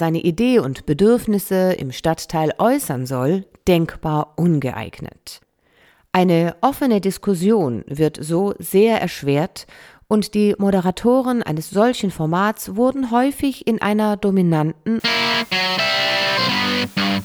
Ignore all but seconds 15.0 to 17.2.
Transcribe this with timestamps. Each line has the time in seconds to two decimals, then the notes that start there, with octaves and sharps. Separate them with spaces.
15.05 A#3 E4
15.52 F#3
15.78 G3 E5
16.37 B1 C5
16.49 G2 B3
16.97 G2